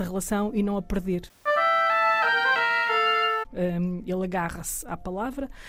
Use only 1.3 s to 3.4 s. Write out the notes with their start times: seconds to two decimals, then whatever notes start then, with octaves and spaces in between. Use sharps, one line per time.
1.46 D5
1.57 E5 G5
1.90 A5
2.23 A#4 G5
2.34 A#4
2.45 C5
2.56 A#4 E5
2.89 A4 F5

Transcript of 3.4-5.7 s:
Um, ele agarra-se à palavra